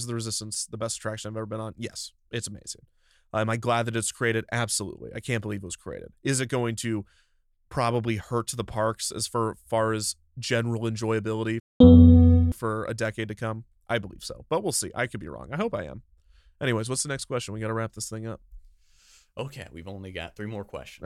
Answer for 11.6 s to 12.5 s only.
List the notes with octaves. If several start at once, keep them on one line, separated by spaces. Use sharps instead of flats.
F2 B3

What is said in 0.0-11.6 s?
of the Resistance the best attraction I've ever been on? Yes, it's amazing. Am I glad that it's created? Absolutely. I can't believe it was created. Is it going to probably hurt the parks as far, far as general enjoyability